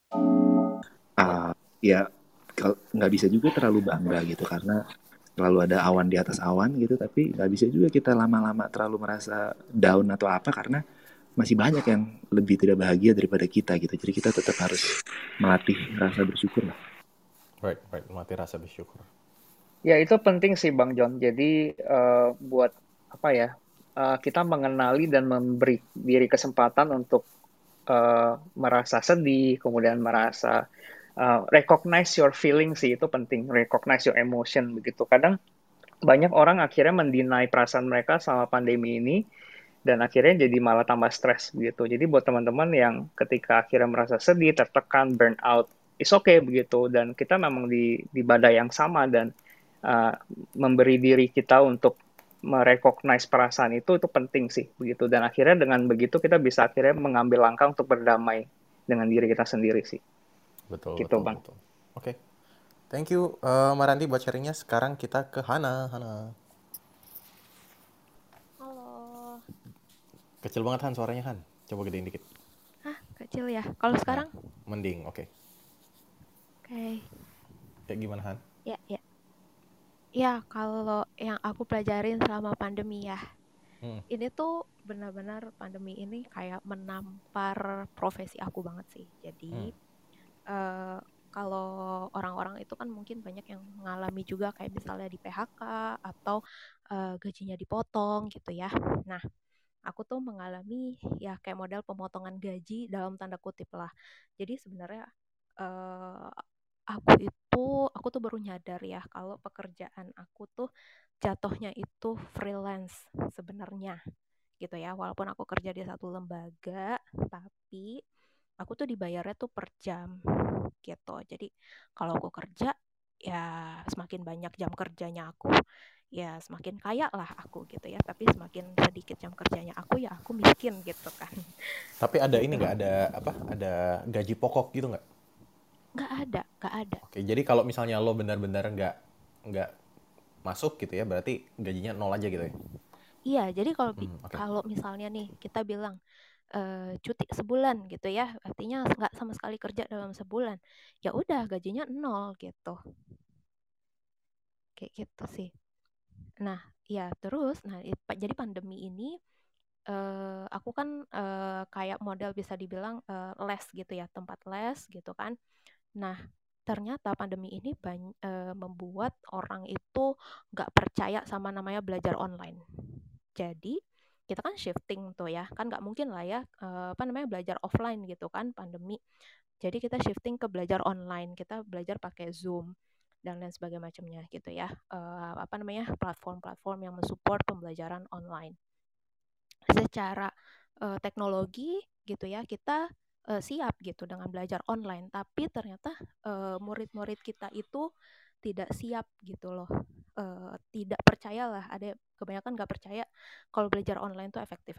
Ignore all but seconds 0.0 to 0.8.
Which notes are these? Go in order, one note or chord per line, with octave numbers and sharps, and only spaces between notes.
F#3 A3 A#3 C4 D4 G#4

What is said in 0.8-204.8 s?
uh, ya nggak bisa juga terlalu bangga gitu. Karena selalu ada awan di atas awan gitu tapi nggak bisa juga kita lama-lama terlalu merasa down atau apa karena masih banyak yang lebih tidak bahagia daripada kita gitu. Jadi kita tetap harus melatih rasa bersyukur lah. Right right melatih rasa bersyukur. Ya itu penting sih bang John. Jadi uh, buat apa ya uh, kita mengenali dan memberi diri kesempatan untuk uh, merasa sedih kemudian merasa uh, recognize your feeling sih itu penting. Recognize your emotion begitu. Kadang banyak orang akhirnya mendinai perasaan mereka selama pandemi ini dan akhirnya jadi malah tambah stres begitu. Jadi buat teman-teman yang ketika akhirnya merasa sedih, tertekan, burn out, is okay begitu. Dan kita memang di di badai yang sama dan uh, memberi diri kita untuk merecognize perasaan itu itu penting sih begitu. Dan akhirnya dengan begitu kita bisa akhirnya mengambil langkah untuk berdamai dengan diri kita sendiri sih betul gitu betul, bang. oke. Okay. thank you uh, Maranti buat sharingnya. Sekarang kita ke Hana. Hana. Halo. Kecil banget Han suaranya Han. Coba gedein dikit. Ah kecil ya? Kalau nah, sekarang? mending oke. Okay. oke. Okay. kayak gimana Han? Ya ya. Ya, kalau yang aku pelajarin selama pandemi ya, hmm. ini tuh benar-benar pandemi ini kayak menampar profesi aku banget sih. Jadi, hmm. Uh, kalau orang-orang itu kan mungkin banyak yang mengalami juga kayak misalnya di PHK atau uh, gajinya dipotong gitu ya. Nah, aku tuh mengalami ya kayak model pemotongan gaji dalam tanda kutip lah. Jadi sebenarnya uh, aku itu aku tuh baru nyadar ya kalau pekerjaan aku tuh jatuhnya itu freelance sebenarnya gitu ya walaupun aku kerja di satu lembaga tapi aku tuh dibayarnya tuh per jam gitu. Jadi kalau aku kerja ya semakin banyak jam kerjanya aku ya semakin kaya lah aku gitu ya. Tapi semakin sedikit jam kerjanya aku ya aku miskin gitu kan. Tapi ada ini nggak? Ada apa? Ada gaji pokok gitu nggak? Nggak ada, nggak ada. Oke, jadi kalau misalnya lo benar-benar nggak nggak masuk gitu ya, berarti gajinya nol aja gitu ya? Iya, jadi kalau hmm, okay. kalau misalnya nih kita bilang uh, cuti sebulan gitu ya, artinya nggak sama sekali kerja dalam sebulan, ya udah gajinya nol gitu. Kayak gitu sih. Nah, ya terus, nah jadi pandemi ini uh, aku kan uh, kayak model bisa dibilang uh, les gitu ya, tempat les gitu kan. Nah, ternyata pandemi ini e, membuat orang itu nggak percaya sama namanya belajar online. Jadi kita kan shifting tuh ya, kan nggak mungkin lah ya e, apa namanya belajar offline gitu kan pandemi. Jadi kita shifting ke belajar online, kita belajar pakai Zoom dan lain sebagainya macamnya gitu ya. E, apa namanya platform-platform yang mensupport pembelajaran online. Secara e, teknologi gitu ya, kita uh, siap gitu dengan belajar online, tapi ternyata uh, murid-murid kita itu tidak siap gitu loh, uh, tidak percayalah ada kebanyakan nggak percaya kalau belajar online itu efektif.